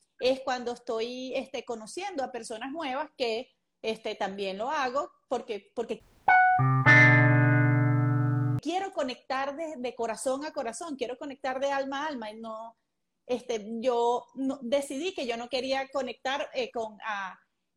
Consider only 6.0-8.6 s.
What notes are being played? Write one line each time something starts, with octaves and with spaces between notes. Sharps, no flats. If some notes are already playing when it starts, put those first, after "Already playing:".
F#5
C3
B2 D3 D4 D#4